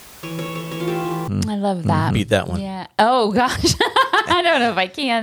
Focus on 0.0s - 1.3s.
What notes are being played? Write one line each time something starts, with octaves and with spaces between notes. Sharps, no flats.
E3 C#5
A3 C#5
A3 C#5
E3 C#5
F4
A3 G4
E3